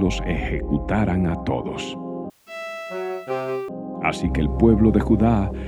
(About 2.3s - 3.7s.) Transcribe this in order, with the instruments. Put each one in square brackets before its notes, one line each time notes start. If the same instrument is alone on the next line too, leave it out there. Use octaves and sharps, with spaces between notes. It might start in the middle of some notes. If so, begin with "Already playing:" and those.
[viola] E5
[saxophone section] F#3
[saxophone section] C3 [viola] G4